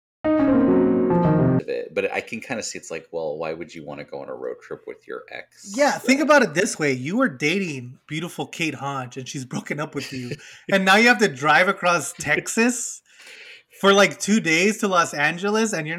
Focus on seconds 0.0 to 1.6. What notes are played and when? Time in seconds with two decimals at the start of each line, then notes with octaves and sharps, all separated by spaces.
0.24 D#4
0.39 C#4
0.48 C4
0.53 A#3
0.68 F#3
1.10 F3
1.25 D#3
1.39 C3